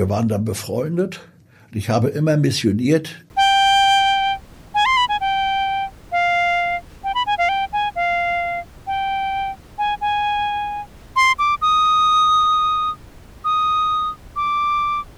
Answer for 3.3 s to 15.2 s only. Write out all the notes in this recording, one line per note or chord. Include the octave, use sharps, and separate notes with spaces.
G5
G#5
C6
B5
G#5
G5
F5
G5
B5
G#5
F5
G5
G#5
F5
G5
G#5
G#5
C6
D6
D#6
D#6
D6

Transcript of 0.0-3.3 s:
Wir waren dann befreundet. Ich habe immer missioniert,